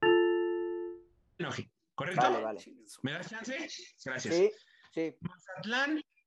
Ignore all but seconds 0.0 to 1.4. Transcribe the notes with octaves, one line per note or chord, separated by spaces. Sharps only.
F4 A4 A5 E6 A6 F7